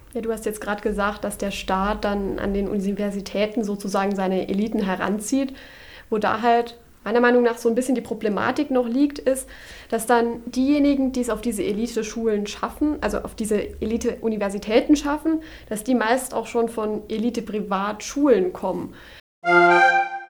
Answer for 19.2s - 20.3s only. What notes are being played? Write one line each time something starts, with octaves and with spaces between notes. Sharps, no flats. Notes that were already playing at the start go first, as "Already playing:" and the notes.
F3 F5
G5